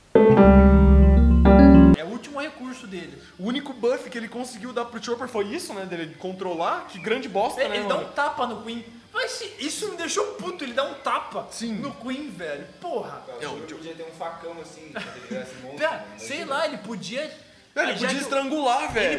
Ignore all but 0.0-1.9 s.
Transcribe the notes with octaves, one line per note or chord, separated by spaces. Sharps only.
G#3 A3
C3
G3
C#2
C3
D#3
C#2
F3
A#3
F3
G3 A#3
C#4
F3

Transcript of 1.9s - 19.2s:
É o último recurso dele. O único buff que ele conseguiu dar pro Chopper foi isso, né? Dele controlar. Que grande bosta, Ele, né, ele dá mano? um tapa no Queen. Mas se- isso me deixou puto, ele dá um tapa Sim. no Queen, velho. Porra. Eu acho que podia ter um facão assim, quando ele virasse monstro. Pera, mano. sei lá, ele podia. Ele já podia que- estrangular, velho.